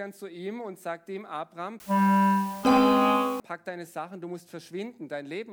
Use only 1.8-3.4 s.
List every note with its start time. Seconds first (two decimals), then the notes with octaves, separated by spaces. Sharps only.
1.89 G3
2.65 G#3 C4 C#4 B4 G5